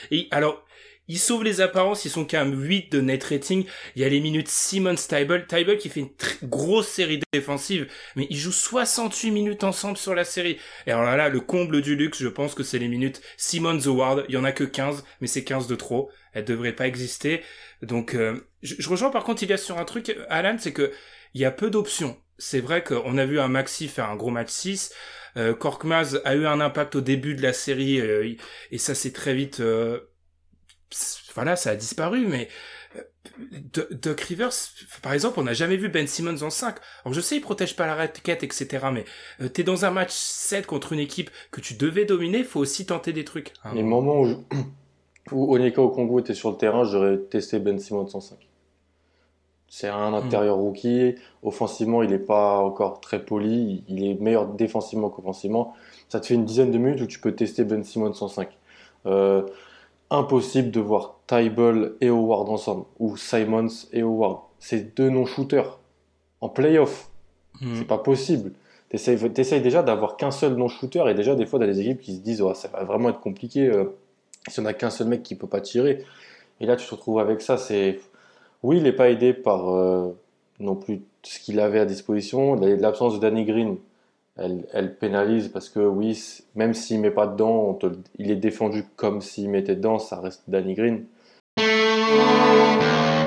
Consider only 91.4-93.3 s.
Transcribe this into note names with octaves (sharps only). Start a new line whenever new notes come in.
A3
D3 B3
D#2